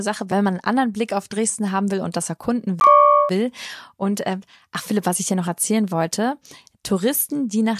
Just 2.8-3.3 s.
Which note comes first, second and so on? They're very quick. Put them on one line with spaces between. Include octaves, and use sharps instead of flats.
D6 C#6 D5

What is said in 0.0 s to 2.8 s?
Sache, wenn man einen anderen Blick auf Dresden haben will und das erkunden